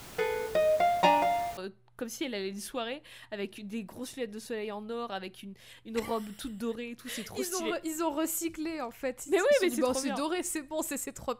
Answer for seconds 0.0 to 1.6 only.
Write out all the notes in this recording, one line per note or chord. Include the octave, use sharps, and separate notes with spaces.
G#4 A4 B4
D#5
F5
D4 D5 G#5 A#5
F5